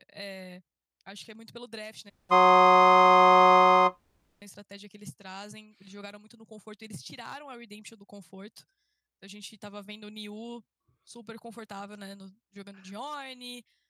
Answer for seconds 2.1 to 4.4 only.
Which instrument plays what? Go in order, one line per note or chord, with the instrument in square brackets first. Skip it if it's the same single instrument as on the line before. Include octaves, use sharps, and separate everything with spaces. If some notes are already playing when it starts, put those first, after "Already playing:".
[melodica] F#3 C6 D#6